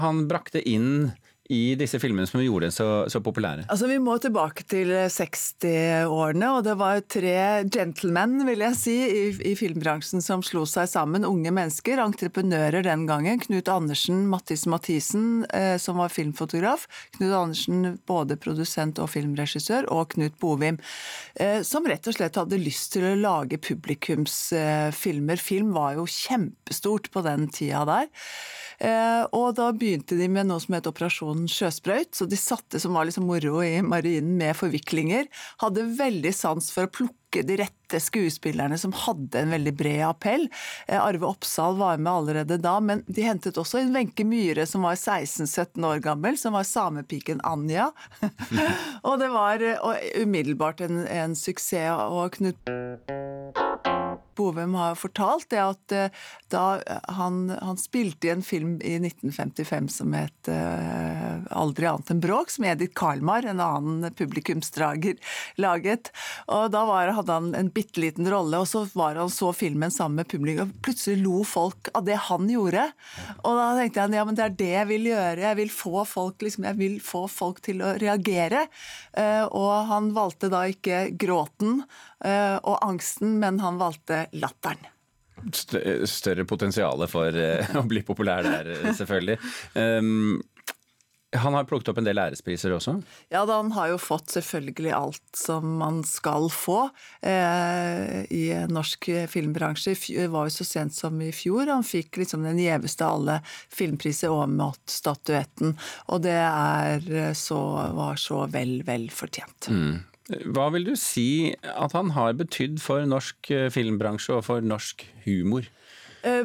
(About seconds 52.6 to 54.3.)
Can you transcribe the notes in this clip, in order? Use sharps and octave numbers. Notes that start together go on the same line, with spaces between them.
B2
C#3
C#4 E4 F#4 A4 A#4 C5
F2 F3 C4 C#4 E5 G5